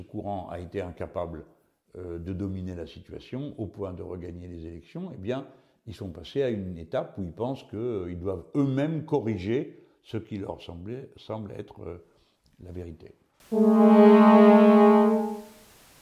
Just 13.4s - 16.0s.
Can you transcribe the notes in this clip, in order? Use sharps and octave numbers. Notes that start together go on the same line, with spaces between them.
G#3 A3